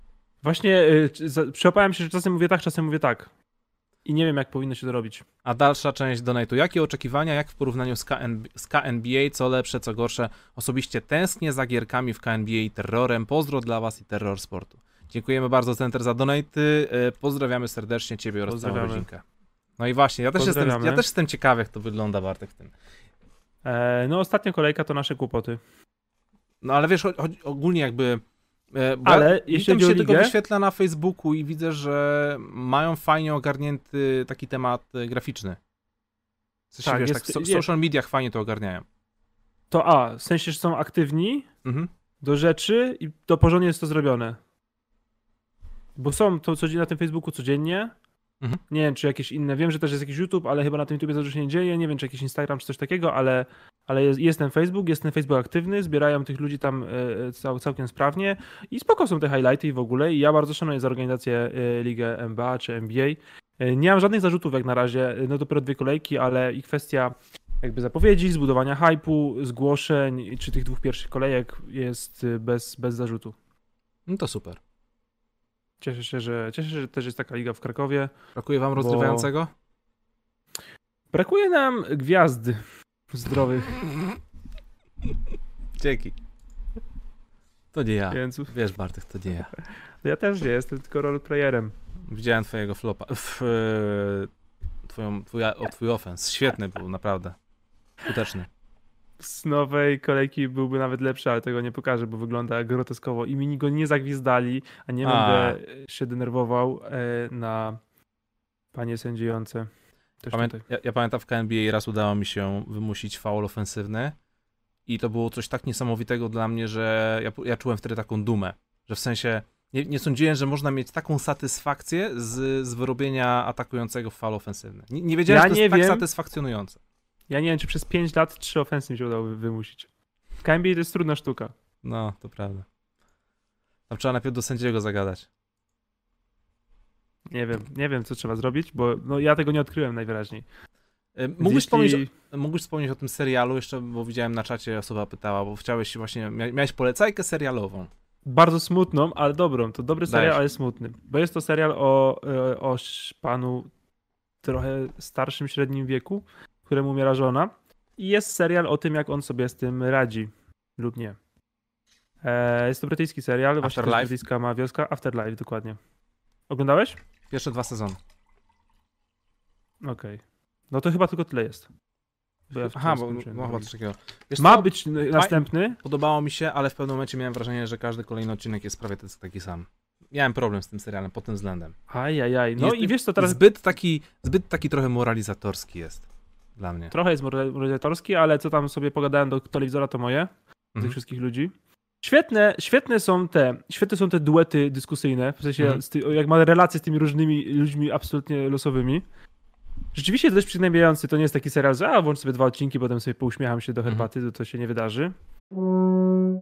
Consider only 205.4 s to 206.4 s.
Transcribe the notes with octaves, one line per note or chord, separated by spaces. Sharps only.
F#3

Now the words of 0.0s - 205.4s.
Właśnie y, przyłapałem się, że czasem mówię tak, czasem mówię tak. I nie wiem, jak powinno się to robić. A dalsza część donate'u. Jakie oczekiwania, jak w porównaniu z, KN, z KNBA, co lepsze, co gorsze? Osobiście tęsknię za gierkami w KNBA i terrorem. Pozdro dla Was i terror sportu. Dziękujemy bardzo Center za donate'y. E, Pozdrawiamy serdecznie Ciebie oraz całą rodzinkę. No i właśnie, ja też, jestem, ja też jestem ciekawy, jak to wygląda, Bartek, w tym. E, no, ostatnia kolejka to nasze kłopoty. No ale wiesz, ogólnie jakby... e, Ale jeśli się tego ligę- wyświetla na Facebooku i widzę, że mają fajnie ogarnięty taki temat e, graficzny. W sensie, Tak, wiesz, jest- tak, w so, jest. social mediach fajnie to ogarniają. To A, w sensie, że są aktywni Mhm. do rzeczy i to porządnie jest to zrobione. Bo są to codziennie na tym Facebooku codziennie, Mhm. Nie wiem, czy jakieś inne. Wiem, że też jest jakiś YouTube, ale chyba na tym YouTube za dużo się nie dzieje. Nie wiem, czy jakiś Instagram, czy coś takiego, ale, ale jest, jest ten Facebook, jest ten Facebook aktywny, zbierają tych ludzi tam e, cał, całkiem sprawnie i spoko są te highlighty i w ogóle. I ja bardzo szanuję za organizację e, Ligę NBA czy NBA. E, Nie mam żadnych zarzutów jak na razie, e, no dopiero dwie kolejki, ale i kwestia jakby zapowiedzi, zbudowania hypu, zgłoszeń, czy tych dwóch pierwszych kolejek jest e, bez, bez zarzutu. No to super. Cieszę się, że, cieszę się, że też jest taka liga w Krakowie. Brakuje wam Bo- rozgrywającego? Brakuje nam gwiazdy zdrowych, Dzięki. To nie ja. więc Wiesz, Bartek, to nie ja. ja też nie jestem tylko roleplayerem. Widziałem twojego flopa. W, twoją, twój, o, twój offense. Świetny był, naprawdę. Skuteczny. Z nowej kolejki byłby nawet lepszy, ale tego nie pokażę, bo wygląda groteskowo i mi go nie zagwizdali, a nie A. będę się denerwował e, na panie sędziujące. Ja, ja pamiętam w KNBA raz udało mi się wymusić faul ofensywny i to było coś tak niesamowitego dla mnie, że ja, ja czułem wtedy taką dumę, że w sensie nie, nie sądziłem, że można mieć taką satysfakcję z, z wyrobienia atakującego w faul ofensywny. Nie, nie wiedziałem, Ja że to jest tak wiem. satysfakcjonujące. Ja nie wiem, czy przez 5 lat trzy ofensy mi się udało wy- wymusić. W KNBA to jest trudna sztuka. No, to prawda. Tam trzeba najpierw do sędziego zagadać. Nie wiem, nie wiem, co trzeba zrobić, bo no, ja tego nie odkryłem najwyraźniej. E, Mógłbyś, wspomnieć, mógłbyś wspomnieć o tym serialu jeszcze, bo widziałem na czacie osoba pytała, bo chciałeś właśnie, mia- miałeś polecajkę serialową. Bardzo smutną, ale dobrą. To dobry serial, Dajesz. ale smutny. Bo jest to serial o, e, o panu trochę starszym, średnim wieku, któremu umiera żona. I jest serial o tym, jak on sobie z tym radzi lub nie. E, jest to brytyjski serial, właśnie brytyjska ma wioska. Afterlife, dokładnie. Oglądałeś? Pierwsze dwa sezony. Okej. No to chyba tylko tyle jest. Bo ja Aha, bo no, chyba coś takiego. Wiesz Ma co? być następny. Podobało mi się, ale w pewnym momencie miałem wrażenie, że każdy kolejny odcinek jest prawie taki sam. Miałem problem z tym serialem pod tym względem. Ajajaj. No Jest- i wiesz co, teraz Zbyt taki, zbyt taki trochę moralizatorski jest dla mnie. trochę jest mora- moralizatorski, ale co tam sobie pogadałem do telewizora, to moje. tych Mhm. wszystkich ludzi. Świetne, świetne są te, świetne są te duety dyskusyjne, w sensie Mhm. ty, jak ma relacje z tymi różnymi ludźmi absolutnie losowymi. Rzeczywiście to dość przygnębiający, to nie jest taki serial, że a włącz sobie dwa odcinki, potem sobie pouśmiecham się do Mhm. herbaty, to, to się nie wydarzy.